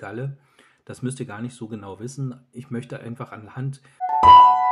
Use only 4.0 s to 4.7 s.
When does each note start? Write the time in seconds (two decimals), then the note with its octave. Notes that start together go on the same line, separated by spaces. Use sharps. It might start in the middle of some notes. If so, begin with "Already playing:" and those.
Already playing: F#5
4.09 A5
4.23 B5
4.36 F#5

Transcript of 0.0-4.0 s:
Galle. Das müsst ihr gar nicht so genau wissen. Ich möchte einfach anhand